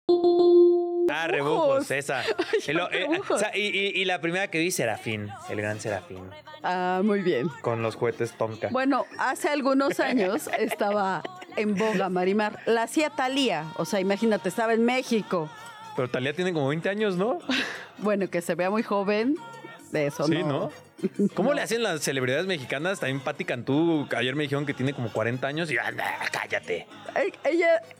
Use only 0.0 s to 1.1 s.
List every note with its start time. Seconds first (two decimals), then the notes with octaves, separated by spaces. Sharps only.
0.09 F4
0.24 F4
0.39 F4